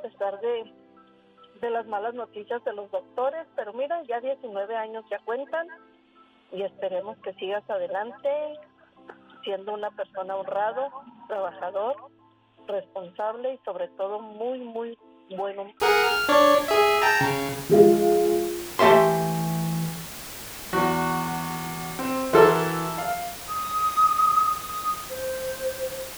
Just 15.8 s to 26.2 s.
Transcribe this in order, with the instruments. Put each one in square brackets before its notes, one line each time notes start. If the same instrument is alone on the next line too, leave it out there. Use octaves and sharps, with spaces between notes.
[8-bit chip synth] G#4 A#4 F#5
F6
D4 C#5 D5
G#4 E5
G5 A5 A#5
C#3
[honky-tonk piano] F3 G#3 F4
[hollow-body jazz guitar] E3 A3 G4 E5 C6
[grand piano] E2 [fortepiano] F#4
[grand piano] C4
[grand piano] E3 F#4 C6 [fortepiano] E4 A4 A#4
[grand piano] F5
[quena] D#6
D#6
C5